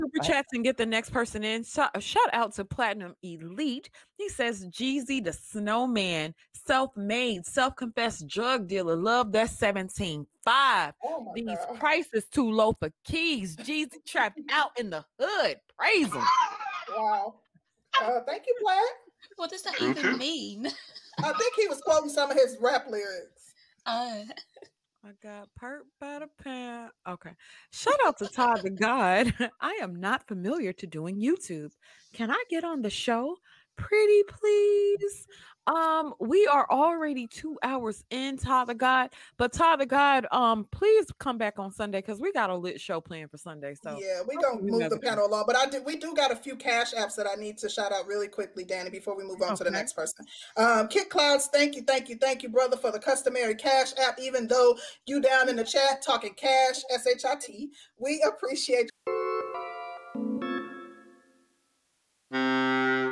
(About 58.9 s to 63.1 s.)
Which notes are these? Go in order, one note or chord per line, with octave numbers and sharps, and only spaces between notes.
F#4 A4 C5 C6 C#6 E6
F5 B5 D6
A3 B3 C#4
C4 F4 C#6 E6 G#6 A6
C3